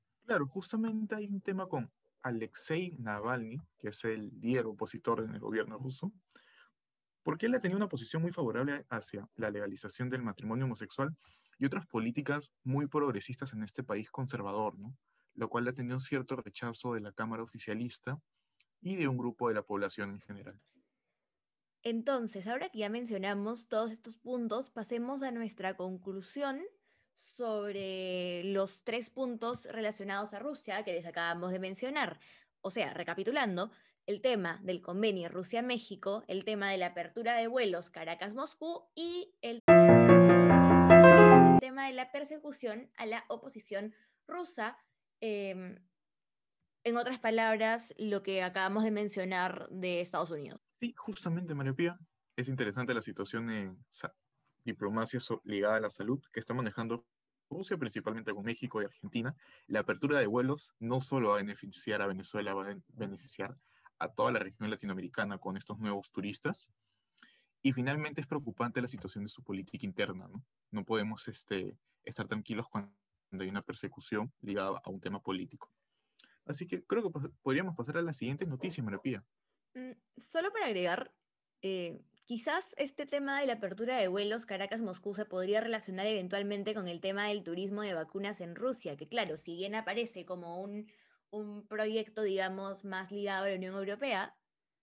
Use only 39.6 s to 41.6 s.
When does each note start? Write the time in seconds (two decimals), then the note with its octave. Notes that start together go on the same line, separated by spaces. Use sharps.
39.68 F3 E5
39.89 A#2
40.09 F3 C#5
40.29 F3
40.50 F2
40.70 F2
40.90 F3 E5
41.04 C5
41.11 F3
41.17 G#4
41.31 C3 G4